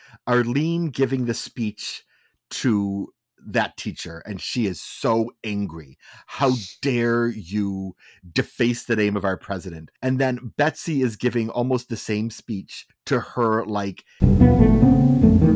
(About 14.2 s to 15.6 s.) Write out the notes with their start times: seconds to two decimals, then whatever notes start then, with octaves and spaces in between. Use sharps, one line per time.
14.22 F1 B1 G2
14.39 D#2 B2 F3 B3
14.58 G#1 A#2 A3
14.82 C#3 B3 C4
15.21 A1 F2 A3
15.41 D#3 E3